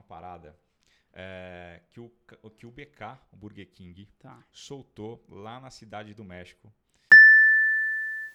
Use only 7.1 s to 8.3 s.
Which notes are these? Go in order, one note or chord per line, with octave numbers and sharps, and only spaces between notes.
A6